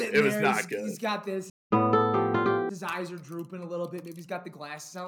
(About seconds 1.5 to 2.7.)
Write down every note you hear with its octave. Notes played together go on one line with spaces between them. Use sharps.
A2 B3
A4
F3 G4
F4
G4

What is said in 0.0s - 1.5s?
sitting It was there, not good. He's got this.